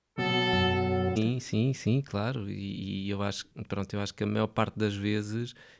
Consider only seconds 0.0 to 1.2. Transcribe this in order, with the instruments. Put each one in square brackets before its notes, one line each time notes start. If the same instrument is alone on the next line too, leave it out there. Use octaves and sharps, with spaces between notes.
[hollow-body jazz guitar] B2 [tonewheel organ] F#3 [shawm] A4
[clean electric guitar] F#2